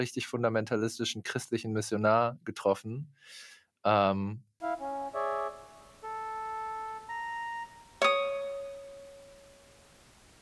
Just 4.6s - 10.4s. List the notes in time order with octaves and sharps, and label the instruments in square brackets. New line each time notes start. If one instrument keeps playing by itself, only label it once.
[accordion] E4 F5
C#4
G#4 C#5 D5 E5
[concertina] A4
A#5
[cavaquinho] C#5 D#6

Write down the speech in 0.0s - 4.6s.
richtig fundamentalistischen christlichen Missionar getroffen. Ähm,